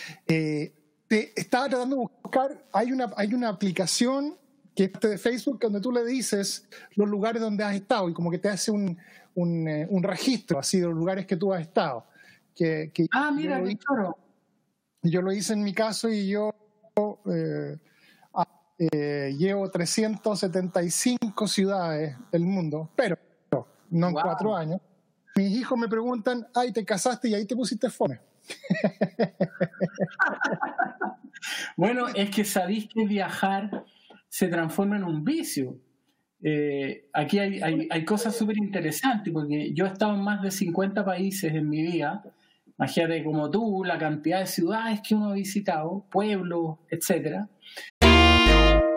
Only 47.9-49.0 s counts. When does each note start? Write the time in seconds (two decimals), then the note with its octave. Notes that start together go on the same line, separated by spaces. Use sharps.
48.02 D#2 A#3 E4 F4 G4 A5
48.46 G#1 A#4 D#5 C6